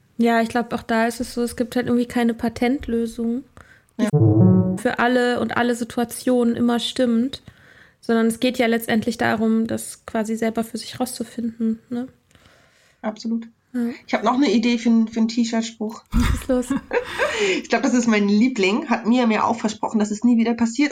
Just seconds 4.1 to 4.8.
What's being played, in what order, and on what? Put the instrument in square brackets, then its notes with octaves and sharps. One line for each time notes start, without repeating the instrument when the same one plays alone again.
[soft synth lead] D3
A2
G#2
A2
F#3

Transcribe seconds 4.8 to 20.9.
für alle und alle Situationen immer stimmt, sondern es geht ja letztendlich darum, das quasi selber für sich rauszufinden. Ne? absolut. Ja. Ich habe noch eine Idee für, für einen T-Shirt-Spruch. Was ist los? ich glaube, das ist mein Liebling. Hat mir mir auch versprochen, dass es nie wieder passiert.